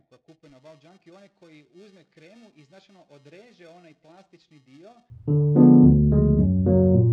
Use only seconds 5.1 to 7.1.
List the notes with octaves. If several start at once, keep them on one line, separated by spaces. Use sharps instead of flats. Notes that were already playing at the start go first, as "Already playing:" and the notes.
D3
F3 G#3 B3 D4
D2
C#3 F3 G#3
F#2
C#3 F#3 A#3
A#2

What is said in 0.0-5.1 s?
koja kupuje na wow junkie, onaj koji uzme kremu i znači ono odreže onaj plastični dio,